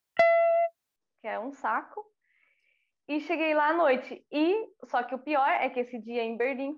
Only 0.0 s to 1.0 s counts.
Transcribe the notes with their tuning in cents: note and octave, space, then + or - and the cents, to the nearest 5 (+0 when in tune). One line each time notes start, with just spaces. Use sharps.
E5 +35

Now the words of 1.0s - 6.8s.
que é um saco e cheguei lá à noite. E só que o pior é que esse dia em Berlim